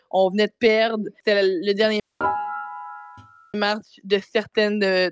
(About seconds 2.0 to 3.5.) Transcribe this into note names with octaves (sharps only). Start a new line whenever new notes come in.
G#5 B5 E6 F6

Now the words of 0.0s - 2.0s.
On venait de perdre. C'était le, dernier